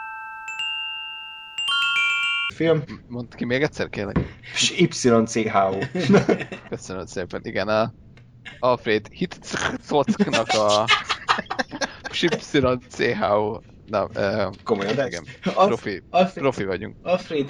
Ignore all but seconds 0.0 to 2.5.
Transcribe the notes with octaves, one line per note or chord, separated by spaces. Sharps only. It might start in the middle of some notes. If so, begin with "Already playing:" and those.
Already playing: A5 E6 G6 E7
E7
F7
F7
C#6 F6 G7
E7
D7
E7
F7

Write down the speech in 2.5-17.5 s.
film. Mondd ki még egyszer, kérlek. YCHO. Köszönöm szépen. Igen, a Alfred Hitchcocknak a CHO. Na, uh, Komolyan, de igen. Profi, Alfred, profi vagyunk. Alfred,